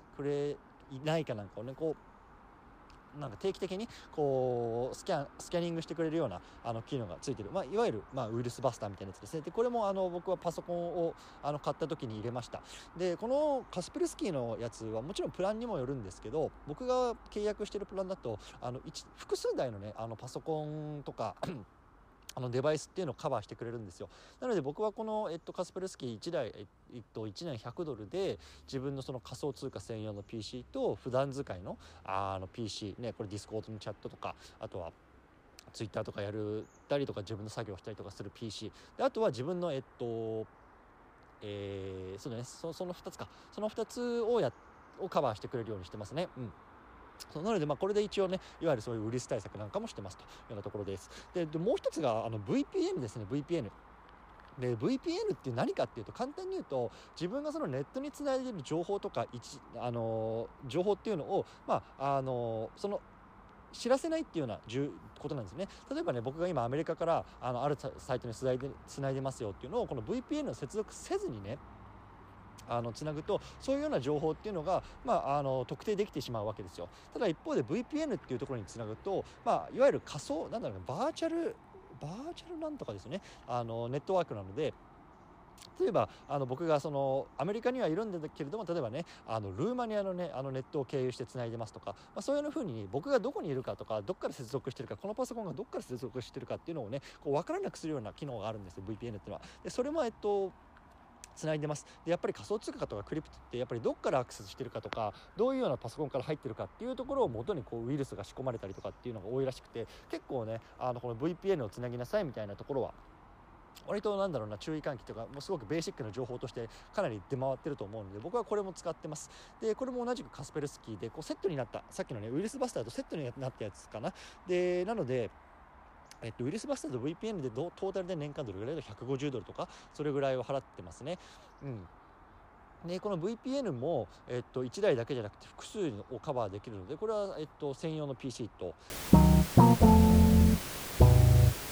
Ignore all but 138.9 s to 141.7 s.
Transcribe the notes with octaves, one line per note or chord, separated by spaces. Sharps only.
C#2 D#3 F#3
B2 F3 F#3 A#3
D#1 E2 F3 A3
C#2 G2 B2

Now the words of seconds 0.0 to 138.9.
れないかなんかをねこうなんか定期的にこうスキャンスキャニングしてくれるようなあの機能がついてる、まあ、いわゆる、まあ、ウイルスバスターみたいなやつですねでこれもあの僕はパソコンをあの買った時に入れました。でこのカスプルスキーのやつはもちろんプランにもよるんですけど僕が契約してるプランだとあの複数台のねあのパソコンとかあのデバイスっていうのをカバーしてくれるんですよ。なので僕はこの、えっと、カスペルスキー1台、えっと、1年100ドルで自分のその仮想通貨専用の PC と普段使いのあの PC ねこれディスコードのチャットとかあとは ツイッターとかやるたりとか自分の作業したりとかする PC であとは自分のえっと えー、そうだねそその2つか。その2つをや をカバーしてくれるようにしてますね。うん。そうなので、まあ、これで一応ねいわゆるそういうウイルス対策なんかもしてますというようなところです。でもう一つがあの VPN ですね VPN で VPN って何かっていうと簡単に言うと自分がそのネットにつないでる情報とか一あの情報っていうのを、まあ、あのその 知らせないっていうようなことなんですね。例えばね僕が今アメリカからあのあるサイトにつないでつないでますよっていうのをこの VPN を接続せずにね あのつなぐとそういうような情報っていうのが、まあ、あの特定できてしまうわけですよただ一方で VPN っていうところにつなぐと、まあ、いわゆる仮想なんだろうねバーチャル バーチャルなんとかですねあのネットワークなので 例えばあの僕がそのアメリカにはいるんだけれども例えばねあのルーマニアのねあのネットを経由してつないでますとか、まあ、そういうふうに僕がどこにいるかとかどっから接続してるかこのパソコンがどっから接続してるかっていうのをねこう分からなくするような機能があるんですよ VPN っていうのは。でそれもえっとつないでます。でやっぱり仮想通貨とかクリプトってやっぱりどっからアクセスしてるかとかどういうようなパソコンから入ってるかっていうところを元にこうウイルスが仕込まれたりとかっていうのが多いらしくて結構ねあのこの VPN をつなぎなさいみたいなところは 割となんだろうな注意喚起とかもうすごくベーシックな情報としてかなり出回ってると思うので僕はこれも使ってます。でこれも同じくカスペルスキーでこうセットになったさっきのねウイルスバスターとセットになったやつかな。でなので えっと、ウイルスバスターと VPN でトータルで年間どれぐらいだ？150ドルとかそれぐらいを払ってますね。うん でこの VPN も、えっと、1台だけじゃなくて複数をカバーできるのでこれは、えっと、専用の PC と